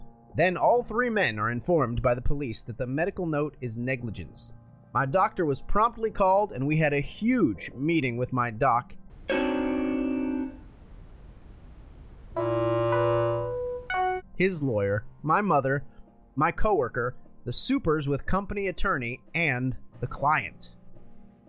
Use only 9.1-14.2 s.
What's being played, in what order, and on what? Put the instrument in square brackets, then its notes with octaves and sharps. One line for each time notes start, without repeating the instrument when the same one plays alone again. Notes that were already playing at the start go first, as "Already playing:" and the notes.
[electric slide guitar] C4 D4 D#4 F#4 C5 C#5
[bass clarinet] A#2 [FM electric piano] E4
[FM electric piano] B4
F#4 F#5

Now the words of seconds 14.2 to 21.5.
his lawyer, my mother, my coworker, the supers with company attorney, and the client.